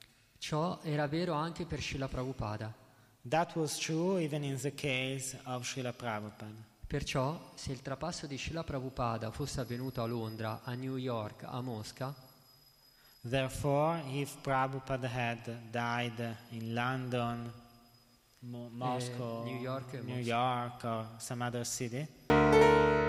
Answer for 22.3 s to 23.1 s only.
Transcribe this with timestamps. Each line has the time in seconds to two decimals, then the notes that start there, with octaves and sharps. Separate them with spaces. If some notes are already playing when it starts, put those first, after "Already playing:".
Already playing: D2 D3 A#4
22.52 A4
22.61 A#4